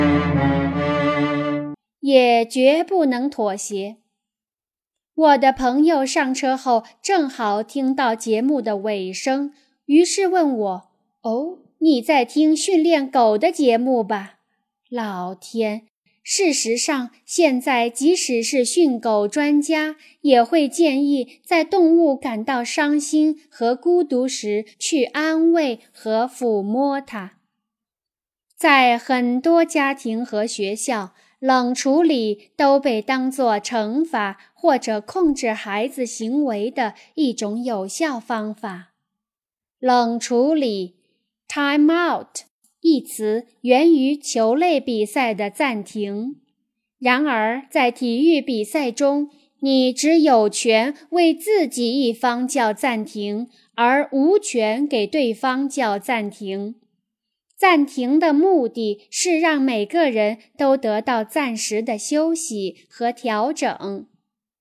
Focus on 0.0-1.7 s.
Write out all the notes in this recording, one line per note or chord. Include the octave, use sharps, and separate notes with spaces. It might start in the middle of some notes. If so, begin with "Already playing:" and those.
Already playing: F2 D3 E3 D4
C#3 C#4
D3 D4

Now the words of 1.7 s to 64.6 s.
也绝不能妥协。我的朋友上车后正好听到节目的尾声，于是问我：“哦，你在听训练狗的节目吧？”老天！事实上，现在即使是训狗专家，也会建议在动物感到伤心和孤独时去安慰和抚摸它。在很多家庭和学校。冷处理都被当作惩罚或者控制孩子行为的一种有效方法。冷处理 （time out） 一词源于球类比赛的暂停。然而，在体育比赛中，你只有权为自己一方叫暂停，而无权给对方叫暂停。暂停的目的是让每个人都得到暂时的休息和调整。